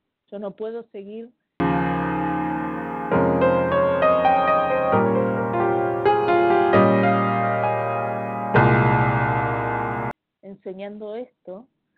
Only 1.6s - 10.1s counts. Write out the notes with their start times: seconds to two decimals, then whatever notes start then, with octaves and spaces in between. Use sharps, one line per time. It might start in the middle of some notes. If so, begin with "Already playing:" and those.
Already playing: D#2 C#3 F3 G#4
3.11 F2 C3 F3 G#3 C#4 A#4
3.41 C5
3.72 C#5
4.02 D#5
4.25 G5
4.47 D#5
4.70 C5
4.92 A#2 G3 A#3 C#4 A#4
5.06 C#5
5.15 C5
5.38 A#4
5.53 F4
5.60 G4
6.05 G#4
6.28 F4
6.50 G4
6.73 A#2 G3 C#4 D#5
7.03 F5
7.63 G#5
8.54 C2 A#2 G#3